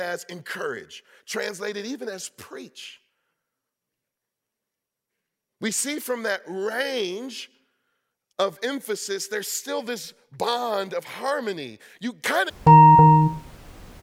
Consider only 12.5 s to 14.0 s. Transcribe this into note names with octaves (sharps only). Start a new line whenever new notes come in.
D#3 A#5
D#3